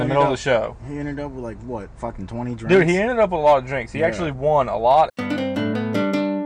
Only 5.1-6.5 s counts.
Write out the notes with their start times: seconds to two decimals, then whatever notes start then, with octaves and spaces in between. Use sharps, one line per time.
5.19 G2 B3
5.30 D4
5.38 C4
5.56 A2 D4
5.75 B3
5.94 G3 D4
6.13 D4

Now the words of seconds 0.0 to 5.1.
the middle of the show. He ended up with like what, fucking twenty drinks. Dude, he ended up with a lot of drinks. He Yeah. actually won a lot.